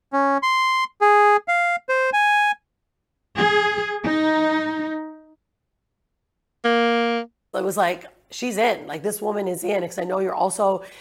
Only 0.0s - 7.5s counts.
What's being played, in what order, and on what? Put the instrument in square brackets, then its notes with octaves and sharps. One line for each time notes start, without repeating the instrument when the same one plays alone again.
[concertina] C#4
C6
G#4
F5
C5
G#5
[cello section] G#4
D#4
[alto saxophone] A#3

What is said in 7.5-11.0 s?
It was like she's in. Like this woman is in. Because I know you're also